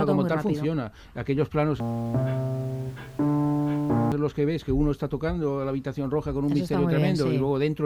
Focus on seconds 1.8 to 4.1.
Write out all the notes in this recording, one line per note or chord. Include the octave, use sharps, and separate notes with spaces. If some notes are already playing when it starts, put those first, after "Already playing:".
Already playing: A#2
C3
D3
A#2